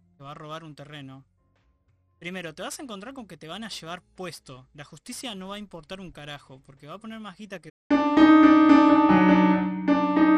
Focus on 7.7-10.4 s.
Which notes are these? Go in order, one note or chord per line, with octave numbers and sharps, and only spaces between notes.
D4
D#4
D4
D4
D4
F#3
D4
D4
D#4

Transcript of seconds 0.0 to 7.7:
que va a robar un terreno, primero te vas a encontrar con que te van a llevar puesto. La justicia no va a importar un carajo, porque va a poner más guita que